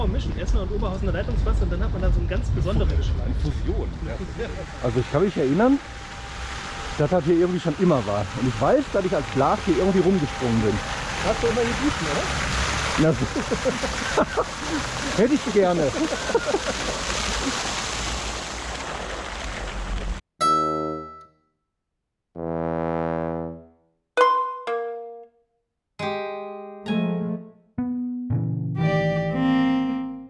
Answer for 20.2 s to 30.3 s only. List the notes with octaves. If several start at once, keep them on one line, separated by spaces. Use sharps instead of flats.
D#2 E5
E2
B4 C6
A#3
G#3 G4
F3 G#3 A3 G#5 A#5
B3
A#2 C#3 E3
A1 D#3 E3 G4 D5
A#3 C4